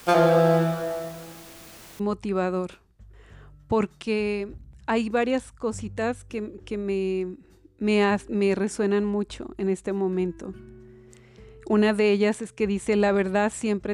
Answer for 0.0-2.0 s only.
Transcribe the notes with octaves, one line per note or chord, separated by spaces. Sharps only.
F3
E3